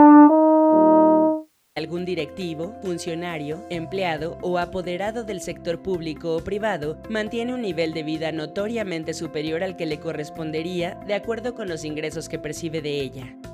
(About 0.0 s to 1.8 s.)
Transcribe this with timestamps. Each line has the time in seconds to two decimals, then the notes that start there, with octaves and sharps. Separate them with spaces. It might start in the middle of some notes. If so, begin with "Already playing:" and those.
Already playing: D4
0.30 D#4
0.70 A#2 G3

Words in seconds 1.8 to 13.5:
algún directivo, funcionario, empleado o apoderado del sector público o privado mantiene un nivel de vida notoriamente superior al que le correspondería de acuerdo con los ingresos que percibe de ella.